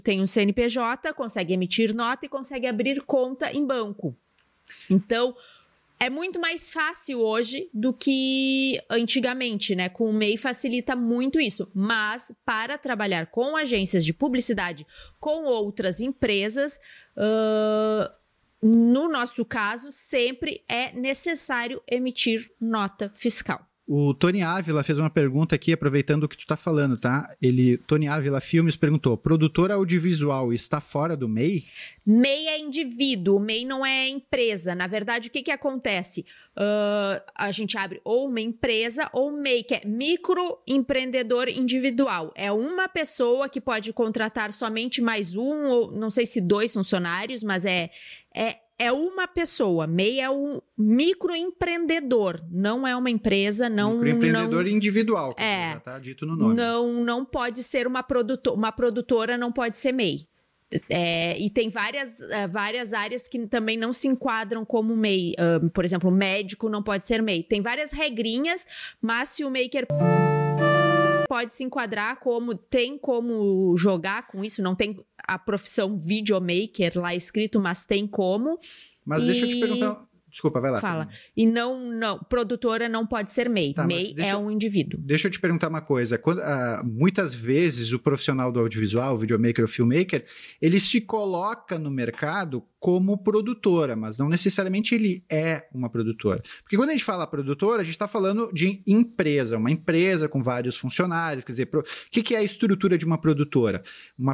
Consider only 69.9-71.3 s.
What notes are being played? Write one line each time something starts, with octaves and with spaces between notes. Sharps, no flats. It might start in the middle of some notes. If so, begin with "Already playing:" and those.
Already playing: D3 B3
F3 A4
G3
E4 D5
F4
F4
G4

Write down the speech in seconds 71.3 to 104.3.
pode se enquadrar como tem como jogar com isso, não tem a profissão videomaker lá escrito, mas tem como. Mas e... deixa eu te perguntar. Desculpa, vai lá. Fala. E não, não, produtora não pode ser MEI. Tá, MEI é um indivíduo. Deixa eu te perguntar uma coisa. Quando, uh, muitas vezes o profissional do audiovisual, o videomaker ou filmmaker, ele se coloca no mercado como produtora, mas não necessariamente ele é uma produtora. Porque quando a gente fala produtora, a gente está falando de empresa, uma empresa com vários funcionários. Quer dizer, o que, que é a estrutura de uma produtora? Uma